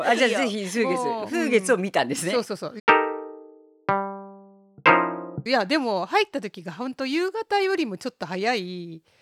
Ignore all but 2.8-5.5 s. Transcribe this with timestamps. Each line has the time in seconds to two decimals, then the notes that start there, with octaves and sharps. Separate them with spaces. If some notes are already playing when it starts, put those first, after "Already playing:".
2.88 D#4 G4 A4 A#4
3.89 G3
4.86 F3 C#4 D#4 E4 A#4 C5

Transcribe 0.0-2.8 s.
あじゃあぜひ風月。風月を見たんですね、うん、そうそうそう。